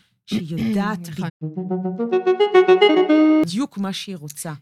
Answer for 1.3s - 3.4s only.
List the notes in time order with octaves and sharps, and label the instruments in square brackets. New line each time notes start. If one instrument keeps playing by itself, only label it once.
[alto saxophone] D#3
F#3
F#3
F#3
A#3
F#4
F#4
G#4
F#4
F#4
G#4
D#4
F#4
D#4